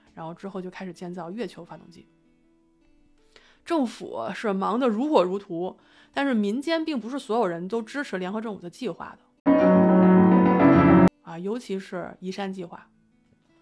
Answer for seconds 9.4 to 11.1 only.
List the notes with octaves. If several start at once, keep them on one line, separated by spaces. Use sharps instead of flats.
B3 C#4 D#4
F#3
A2
F#3
F#3
A2
B3
B3
C#3 D4 E4
F2 D4 E4
F#3